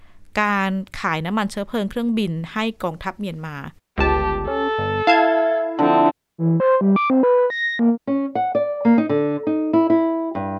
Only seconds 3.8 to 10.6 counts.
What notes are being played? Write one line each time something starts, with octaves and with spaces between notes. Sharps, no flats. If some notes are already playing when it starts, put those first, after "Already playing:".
G1 C#2 G4 A5
C#4 A4
G1
E4 F5 A5 G#6
D3 F3 C4
E3
C5
G3
D6
C4
B4
A#6
A#3
C#4
F#5
D5
A#3
D#4
D3
D#4
E4
E4
G2